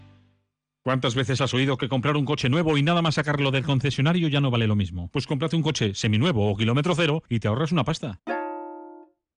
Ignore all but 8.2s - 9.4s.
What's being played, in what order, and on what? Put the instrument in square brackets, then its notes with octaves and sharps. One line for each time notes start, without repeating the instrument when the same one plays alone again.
[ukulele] D#4 F4 C#5 A5